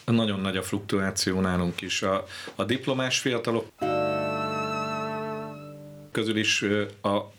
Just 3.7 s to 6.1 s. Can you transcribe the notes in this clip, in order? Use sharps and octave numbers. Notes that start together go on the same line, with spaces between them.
G2 D3 A3 D#4 F#4 F5 E6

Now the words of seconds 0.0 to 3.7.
Nagyon nagy a fluktuáció nálunk is. A, a diplomás fiatalok